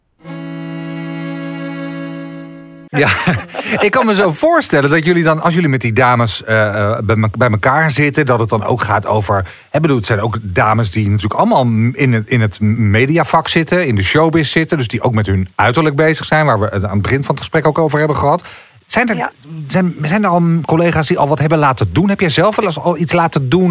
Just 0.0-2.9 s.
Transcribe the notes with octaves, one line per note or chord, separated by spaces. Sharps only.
E3 C#4